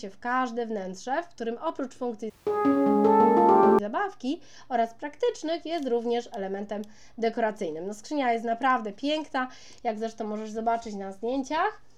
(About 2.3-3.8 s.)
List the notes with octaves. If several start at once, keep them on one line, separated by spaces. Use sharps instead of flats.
G#4
C#4
G#3
A4
A#3
F4
G4
A3